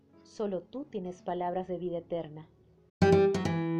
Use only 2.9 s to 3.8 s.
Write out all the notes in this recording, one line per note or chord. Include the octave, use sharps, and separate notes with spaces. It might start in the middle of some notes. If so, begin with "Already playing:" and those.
G3
G3
F#3
E3